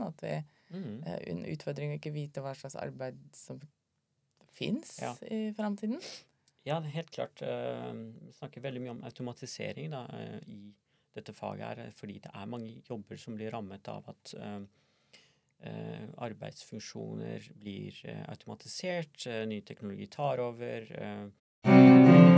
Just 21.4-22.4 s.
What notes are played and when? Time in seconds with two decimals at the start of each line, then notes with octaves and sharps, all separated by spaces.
21.65 C3 F#3 G3
22.04 D3 F3